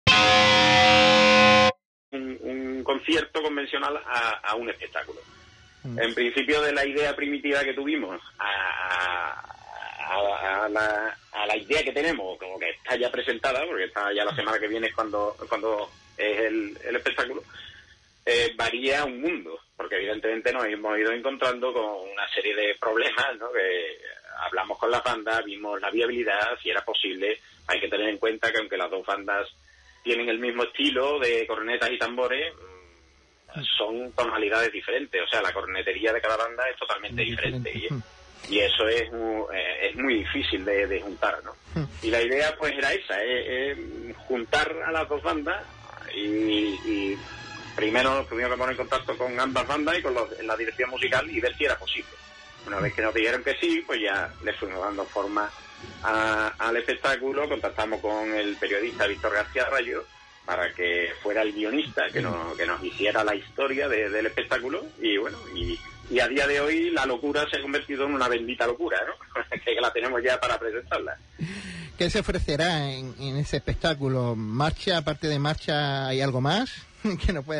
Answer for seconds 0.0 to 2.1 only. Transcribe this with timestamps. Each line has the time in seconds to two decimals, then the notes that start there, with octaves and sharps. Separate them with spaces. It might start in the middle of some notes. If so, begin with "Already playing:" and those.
0.08 C5 F#5